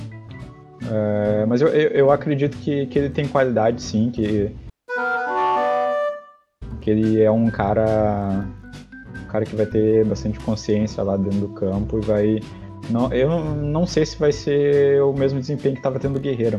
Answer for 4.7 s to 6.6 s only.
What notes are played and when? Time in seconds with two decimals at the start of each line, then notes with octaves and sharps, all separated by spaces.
4.89 B4
4.97 B3 A#4
5.17 B4
5.26 D4 F#4
5.36 D5
5.56 B3 D5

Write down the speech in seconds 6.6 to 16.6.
que ele é um cara. Um cara que vai ter bastante consciência lá dentro do campo e vai não, eu não sei se vai ser o mesmo desempenho que estava tendo o Guerreiro,